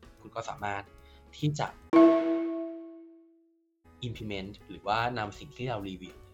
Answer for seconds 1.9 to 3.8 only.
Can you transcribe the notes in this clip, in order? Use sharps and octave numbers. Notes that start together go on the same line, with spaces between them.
E4 E5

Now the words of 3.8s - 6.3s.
implement หรือว่านำสิ่งที่เรารีวิว